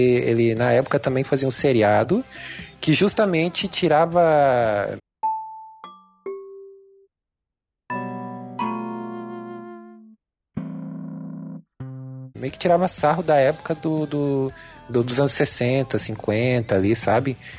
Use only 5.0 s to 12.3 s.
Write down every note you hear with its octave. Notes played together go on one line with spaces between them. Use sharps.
A5
D6
G4
B2 F#3 G3 B5 A6
A3 F4 G#5 A#5 B5 C#6
E3 G3 A3 C4
C3